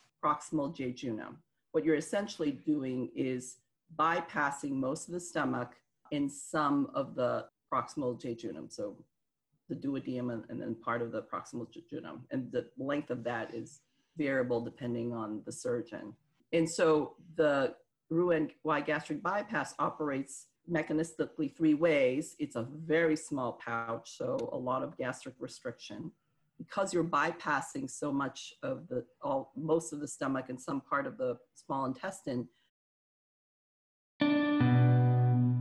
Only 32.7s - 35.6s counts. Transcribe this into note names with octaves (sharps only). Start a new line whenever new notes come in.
D4
B2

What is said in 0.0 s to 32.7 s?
proximal jejunum. What you're essentially doing is bypassing most of the stomach and some of the proximal jejunum. So the duodenum and, and then part of the proximal jejunum. And the length of that is variable depending on the surgeon. And so the Roux-en-Y gastric bypass operates mechanistically three ways. It's a very small pouch, so a lot of gastric restriction. Because you're bypassing so much of the, all, most of the stomach and some part of the small intestine,